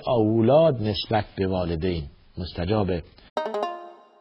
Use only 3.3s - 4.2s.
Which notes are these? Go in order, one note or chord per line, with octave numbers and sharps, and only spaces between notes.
D#4
A3
G#3
F4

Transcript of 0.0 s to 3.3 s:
اولاد نسبت به والدین مستجابه.